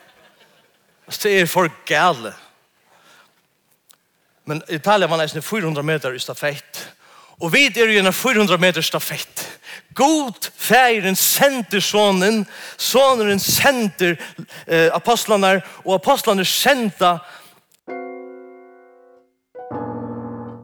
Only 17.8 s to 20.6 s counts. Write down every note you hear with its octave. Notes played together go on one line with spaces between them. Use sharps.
C4 F#4 B4 F5 C7
B4 F#5
D#1 F#2 A#2 B3 D4 G#5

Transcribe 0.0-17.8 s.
Det er for gale. Men Italien var nesten 400 meter i stafett. Og vi er jo en 400 meter stafett. God feiren sender sonen, sonen sender eh, apostlene, og apostlene sender